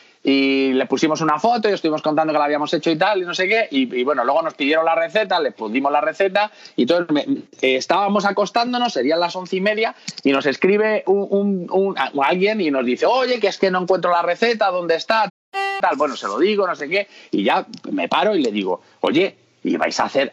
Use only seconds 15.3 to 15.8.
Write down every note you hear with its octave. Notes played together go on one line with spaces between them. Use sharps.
G4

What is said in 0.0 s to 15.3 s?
y le pusimos una foto y estuvimos contando que la habíamos hecho y tal, y no sé qué, y, bueno, luego nos pidieron la receta, le pusimos la receta, y entonces eh, estábamos acostándonos, serían las once y media, y nos escribe un, alguien y nos dice, oye, que es que no encuentro la receta, ¿dónde está?